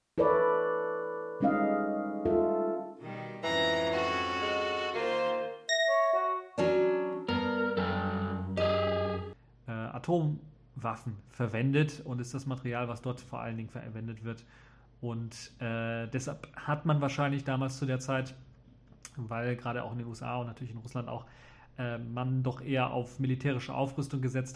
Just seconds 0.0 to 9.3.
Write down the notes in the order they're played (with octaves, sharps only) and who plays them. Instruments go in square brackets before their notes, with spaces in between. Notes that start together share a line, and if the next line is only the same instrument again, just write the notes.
[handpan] E4 A4 B4 C#5 D5
G3 G#3 C#4 D#4 D#5 F5
G3 F4 A4 E5
[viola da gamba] B2 D#3 G3
[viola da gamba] F2 G#2 C#4 [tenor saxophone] E3 [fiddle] A#5
[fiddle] F#4 A4
[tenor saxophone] G#3
[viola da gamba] D#3 [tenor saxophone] A#3 [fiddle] F4 C5
[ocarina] E5 [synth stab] A#6
[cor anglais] C#5
F#4
[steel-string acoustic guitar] F#3 C#4 D4
[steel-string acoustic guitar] G2 [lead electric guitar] B3 [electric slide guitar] A#4
[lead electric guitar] F#2 [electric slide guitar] G3 A4
[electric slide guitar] G4 G#4 [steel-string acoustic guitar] D#5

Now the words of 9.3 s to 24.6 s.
äh, Atomwaffen verwendet und ist das Material, was dort vor allen Dingen verwendet wird. Und äh, deshalb hat man wahrscheinlich damals zu der Zeit, weil gerade auch in den USA und natürlich in Russland auch, äh, man doch eher auf militärische Aufrüstung gesetzt